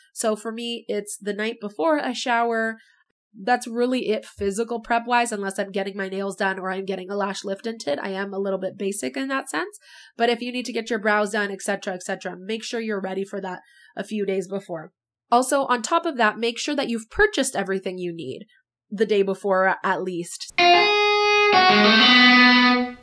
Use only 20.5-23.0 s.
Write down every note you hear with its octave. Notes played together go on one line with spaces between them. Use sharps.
F4
G#4
F#4
G#3
A3
B3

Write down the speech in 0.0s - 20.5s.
So for me, it's the night before I shower. That's really it physical prep wise, unless I'm getting my nails done or I'm getting a lash lift tint. I am a little bit basic in that sense. But if you need to get your brows done, etc., etc., make sure you're ready for that a few days before. Also, on top of that, make sure that you've purchased everything you need. The day before at least.